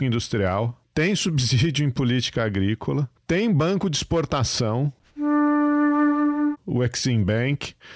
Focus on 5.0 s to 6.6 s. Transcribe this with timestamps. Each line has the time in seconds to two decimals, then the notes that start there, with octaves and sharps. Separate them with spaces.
5.17 D4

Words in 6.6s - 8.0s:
o Exim Bank,